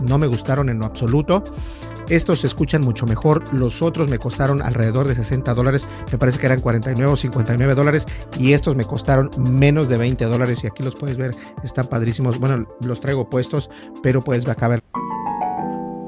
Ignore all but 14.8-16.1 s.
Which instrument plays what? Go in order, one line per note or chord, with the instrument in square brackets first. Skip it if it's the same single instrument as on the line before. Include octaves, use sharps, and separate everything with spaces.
[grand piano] D#3 F#3 A#3 B5 C#6
A5 B5
G#5 A#5
F#5 G#5
E3 G3 B3 G5 A5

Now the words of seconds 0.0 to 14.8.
no me gustaron en lo absoluto. Estos se escuchan mucho mejor. Los otros me costaron alrededor de 60 dólares. Me parece que eran 49 o 59 dólares. Y estos me costaron menos de 20 dólares. Y aquí los puedes ver. Están padrísimos. Bueno, los traigo puestos, pero puedes acá ver